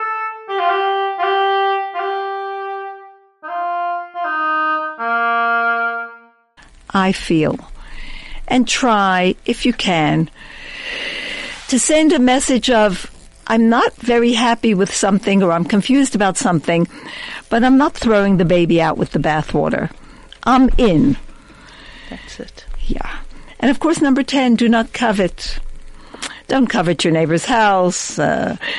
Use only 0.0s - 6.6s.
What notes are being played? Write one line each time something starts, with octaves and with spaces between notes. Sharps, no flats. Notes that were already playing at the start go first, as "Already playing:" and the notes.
Already playing: A4
G4
F4
G4
F4
G4
F4
G4
D#4
F4
F4
D#4
A#3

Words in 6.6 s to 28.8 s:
I feel. And try, if you can, to send a message of I'm not very happy with something or I'm confused about something, but I'm not throwing the baby out with the bathwater. I'm in. That's it. Yeah. And of course, number 10, do not covet. Don't covet your neighbor's house, uh,